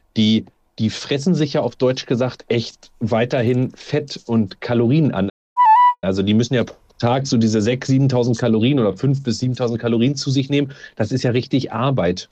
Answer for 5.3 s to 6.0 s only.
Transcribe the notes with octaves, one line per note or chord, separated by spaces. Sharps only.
B5
A5
B5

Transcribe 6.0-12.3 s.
Also die müssen ja Tag so diese 6.000, 7.000 Kalorien oder 5.000 bis 7.000 Kalorien zu sich nehmen. Das ist ja richtig Arbeit.